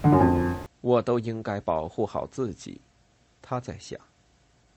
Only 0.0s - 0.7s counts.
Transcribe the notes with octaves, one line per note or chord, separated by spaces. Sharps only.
D3
F#2
F2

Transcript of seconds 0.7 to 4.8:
我都应该保护好自己。他在想。